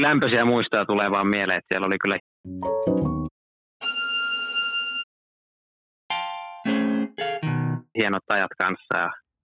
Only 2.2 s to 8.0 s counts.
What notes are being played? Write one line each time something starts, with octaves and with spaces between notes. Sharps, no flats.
F#2
A4 C#5 A#5
F#3 C#4 D#4 B4 C5 D#5
D#2 B3 C#6
F6
F5 G5 A5 C6
A3 C4 C#4 G#4 C5
G#4 A4 F5
B2 D#3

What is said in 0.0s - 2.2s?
lämpöisiä muistoja tulee vaan mieleen, että siellä oli kyllä